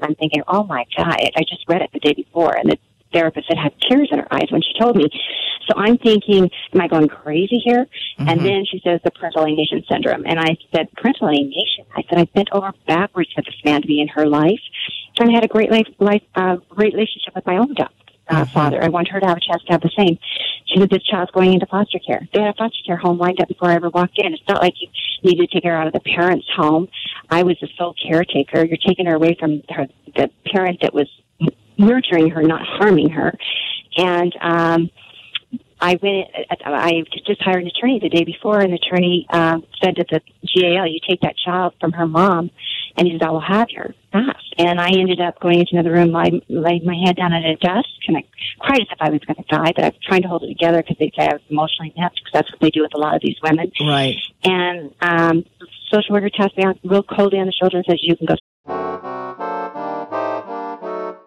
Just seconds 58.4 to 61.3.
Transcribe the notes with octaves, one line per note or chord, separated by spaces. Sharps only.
F#2 D3 A3 C4 F#4
C3 G3 C4 F#4
F#3 A#3 D4 A4 C5
D#3 G3 A#3 D4
A2 A3 D#4 G4 C5
G3 A#3 D4
F#3 A3 D#4 F#4 A4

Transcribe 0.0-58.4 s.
And I'm thinking, oh my God, I just read it the day before. And the therapist had had tears in her eyes when she told me. So I'm thinking, am I going crazy here? And then she says the parental alienation syndrome. And I said, parental alienation? I said, I bent over backwards for this man to be in her life. And I had a great life, life, uh, great relationship with my own daughter. Uh, father. I wanted her to have a chance to have the same. She said this child's going into foster care. They had a foster care home lined up before I ever walked in. It's not like you needed to take her out of the parent's home. I was the sole caretaker. You're taking her away from her, the parent that was nurturing her, not harming her. And um, I went. I just hired an attorney the day before, and the attorney um, said to the GAL, "You take that child from her mom." And he said, I will have your fast. And I ended up going into another room, laid, laid my head down at a desk, and I cried as if I was going to die, but I was trying to hold it together because they say I was emotionally inept, because that's what they do with a lot of these women. Right. And um, social worker tapped me on, real coldly on the shoulder and says, "You can go